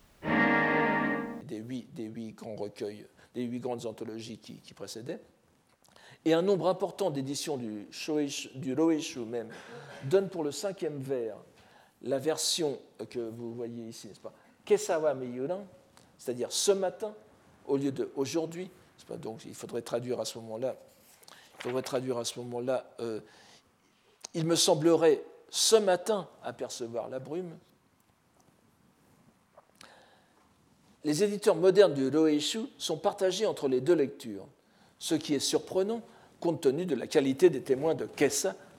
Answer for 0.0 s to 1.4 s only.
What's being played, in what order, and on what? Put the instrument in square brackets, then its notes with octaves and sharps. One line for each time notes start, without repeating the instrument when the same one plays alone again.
[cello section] D#3 G#3 A#3 B3 C#4 D4